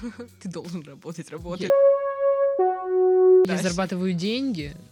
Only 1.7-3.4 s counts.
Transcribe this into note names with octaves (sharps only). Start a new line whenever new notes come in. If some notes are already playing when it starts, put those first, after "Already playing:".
Already playing: C#5
F#4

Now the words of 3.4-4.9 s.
Я, я зарабатываю деньги.